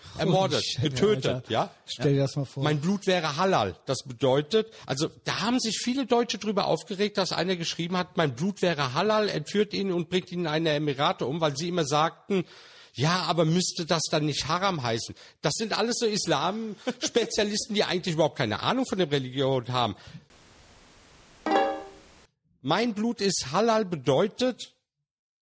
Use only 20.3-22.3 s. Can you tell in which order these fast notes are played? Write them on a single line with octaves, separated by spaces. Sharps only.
D#4 G4 C#5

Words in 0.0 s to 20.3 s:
ermordet, Shit, getötet, Alter. ja? Stell dir das mal vor. Mein Blut wäre halal. Das bedeutet, also da haben sich viele Deutsche drüber aufgeregt, dass einer geschrieben hat, mein Blut wäre halal, entführt ihn und bringt ihn in eine Emirate um, weil sie immer sagten, ja, aber müsste das dann nicht Haram heißen? Das sind alles so Islam-Spezialisten, die eigentlich überhaupt keine Ahnung von der Religion haben.